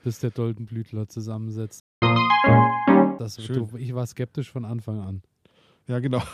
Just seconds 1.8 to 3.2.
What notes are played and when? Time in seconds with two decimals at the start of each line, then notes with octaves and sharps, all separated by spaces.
2.02 A#2 F3 A#3 C6 D#6
2.16 C6 D#6
2.30 G#5 C6
2.44 A#2 G#3 C#4
2.87 D#3 G3 A#3 C#4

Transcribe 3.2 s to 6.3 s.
Das, Schön. du, ich war skeptisch von Anfang an. Ja, genau.